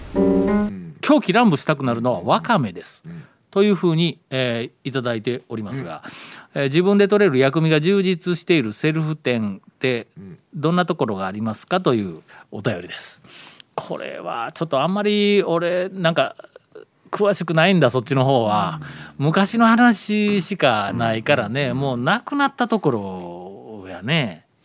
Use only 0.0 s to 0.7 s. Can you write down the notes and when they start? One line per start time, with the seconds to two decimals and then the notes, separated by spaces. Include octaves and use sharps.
0.15 F#2 G3
0.48 G#3